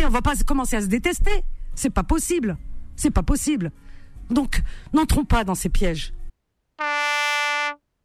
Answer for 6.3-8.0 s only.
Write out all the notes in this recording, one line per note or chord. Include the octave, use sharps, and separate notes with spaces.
D4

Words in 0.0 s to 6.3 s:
On va pas commencer à se détester. C'est pas possible. C'est pas possible. Donc, n'entrons pas dans ces pièges.